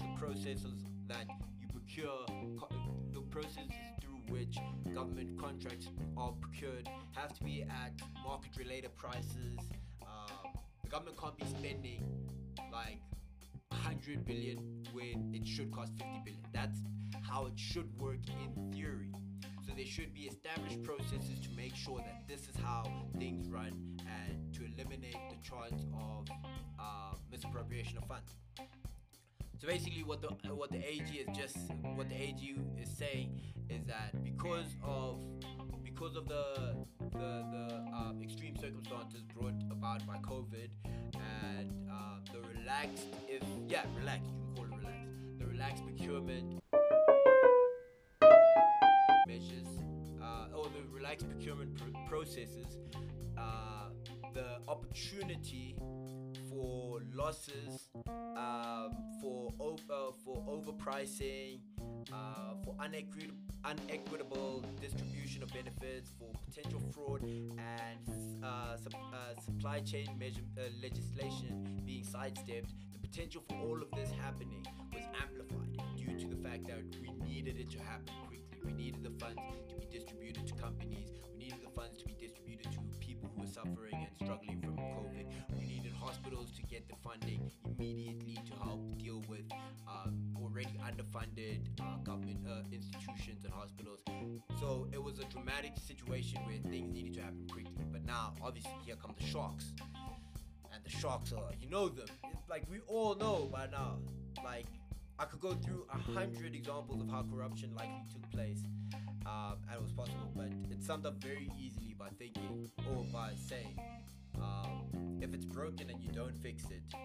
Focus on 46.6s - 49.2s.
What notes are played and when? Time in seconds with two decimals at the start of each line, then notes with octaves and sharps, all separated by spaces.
46.73 D5
46.91 D#5
47.08 C#5
47.26 C5
47.43 B4
48.22 D#5
48.30 E5
48.56 G#5
48.82 G5
49.09 G5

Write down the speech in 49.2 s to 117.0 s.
measures uh, or the relaxed procurement pr- processes uh, the opportunity for losses, um, for over, for overpricing, uh, for unequitable unequitable distribution of benefits, for potential fraud, and uh, uh, supply chain measure, uh, legislation being sidestepped, the potential for all of this happening was amplified due to the fact that we needed it to happen quickly. We needed the funds to be distributed to companies. We needed the funds to be distributed to people who were suffering and struggling from COVID. We needed hospitals to get the funding immediately to help deal with um, already underfunded uh, government uh, institutions and hospitals. So it was a dramatic situation where things needed to happen quickly. But now, obviously, here come the shocks. And the shocks are, you know them. It's like we all know by now. Like I could go through a hundred examples of how corruption likely took place, um, and it was possible. But it's summed up very easily by thinking or by saying, um, if it's broken and you don't fix it,